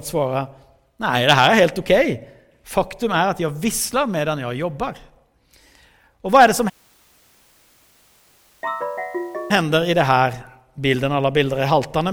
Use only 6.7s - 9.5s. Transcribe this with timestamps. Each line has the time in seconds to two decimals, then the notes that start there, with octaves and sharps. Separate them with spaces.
8.63 E5 A#5 C6 D6 E6
8.81 B4 D5 B5
8.98 E5 F#5
9.14 F4
9.35 G#4 D#5